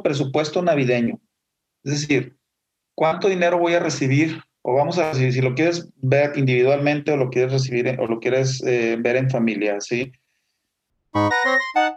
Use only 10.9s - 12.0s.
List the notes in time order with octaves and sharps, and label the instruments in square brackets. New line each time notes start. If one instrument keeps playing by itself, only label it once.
[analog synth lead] G#2 [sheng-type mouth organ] D#4 B5 C#6
[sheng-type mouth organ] B4 F#5 A#5 [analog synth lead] A#6
[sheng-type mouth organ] C4 C#5 C6
C6
[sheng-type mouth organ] D#4 A5 [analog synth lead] F#5